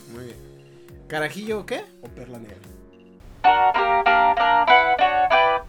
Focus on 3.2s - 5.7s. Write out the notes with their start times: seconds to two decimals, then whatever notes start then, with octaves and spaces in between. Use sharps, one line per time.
3.44 D4 F#4 A#4
3.74 A#3 E4 G4 A#4
4.06 A#3 D4 G4 A#4
4.37 A#3 D4 A#4
4.67 E4 B4 F#5
4.99 D4 F#4 C#5
5.30 E4 B4 D5 G5